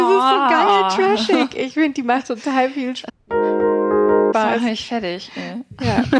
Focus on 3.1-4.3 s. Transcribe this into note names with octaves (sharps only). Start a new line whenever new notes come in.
G#3 D#4 F#4 A#4 C5
A#4
G#4
A#4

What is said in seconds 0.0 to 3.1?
das ist so geil, trashig. Ich finde, die macht total viel Spaß.